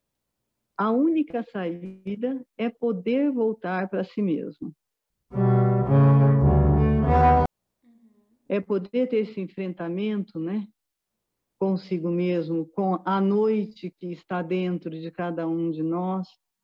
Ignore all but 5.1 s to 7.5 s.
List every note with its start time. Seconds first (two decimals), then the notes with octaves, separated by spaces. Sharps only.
5.33 B2 G3
5.85 A2 C#3
6.40 D2 G2
6.76 A3
7.05 D#2 B3